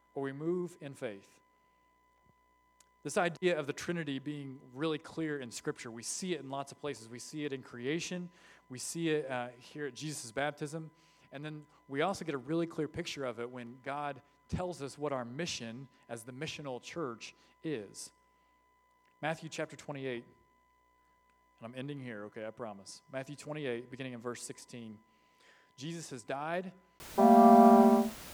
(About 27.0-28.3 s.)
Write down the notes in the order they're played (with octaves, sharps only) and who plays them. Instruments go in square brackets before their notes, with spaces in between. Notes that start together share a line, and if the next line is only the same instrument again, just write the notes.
[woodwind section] G3 A3 A#3